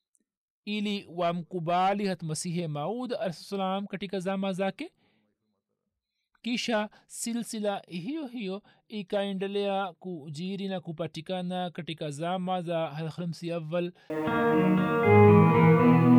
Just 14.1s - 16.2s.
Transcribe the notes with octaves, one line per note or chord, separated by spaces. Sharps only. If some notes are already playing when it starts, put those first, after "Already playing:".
Already playing: D#3
A#3
F#3
A#3
G#2 G#3 G#4
E3
A#2 A#3
E3
B2 E3 B3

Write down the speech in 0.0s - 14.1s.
ili wamkubali hatmasihi maud alsalam katika zama zake. Kisha silsila hiyo hiyo ikaendelea kujiri na kupatikana katika zama za halkhamsi awal